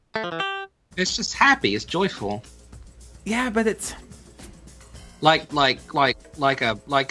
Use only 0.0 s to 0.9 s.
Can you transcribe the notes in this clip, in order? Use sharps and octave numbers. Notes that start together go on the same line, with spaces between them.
A3
F3
E3
G4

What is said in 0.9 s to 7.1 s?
It's just happy. It's joyful. yeah, but it's Like like like like a like